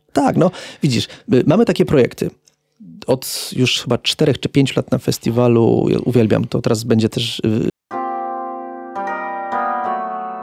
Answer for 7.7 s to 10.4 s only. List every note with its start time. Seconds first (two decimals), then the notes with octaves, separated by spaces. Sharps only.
7.91 A#3 C4 F4 G4
8.95 G3
9.07 A#4 D#5
9.52 G3 A#3 B3
9.84 F#3 A3 E5